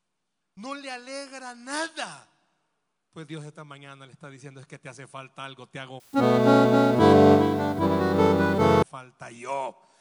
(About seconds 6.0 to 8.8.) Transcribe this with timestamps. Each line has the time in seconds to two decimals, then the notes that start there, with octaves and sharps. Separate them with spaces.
6.15 C#4
6.19 B2 A3 B3
6.45 C#4
6.72 C#4
6.98 G2 D3 A3 E4
7.39 E4
7.58 D4
7.78 F#2 E3 G3 E4
7.90 E4
7.98 F#4
8.18 A4
8.38 B4
8.57 F#2 C#3 E3 A3 A4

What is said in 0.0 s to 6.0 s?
No le alegra nada. Pues Dios esta mañana le está diciendo es que te hace falta algo, te hago